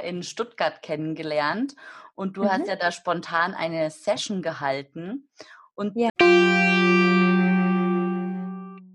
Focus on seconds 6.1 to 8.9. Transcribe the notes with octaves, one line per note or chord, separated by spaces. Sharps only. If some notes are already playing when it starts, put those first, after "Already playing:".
F#3 F4 G4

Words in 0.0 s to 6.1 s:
in Stuttgart kennengelernt und du mhm. hast ja da spontan eine Session gehalten. Und ja.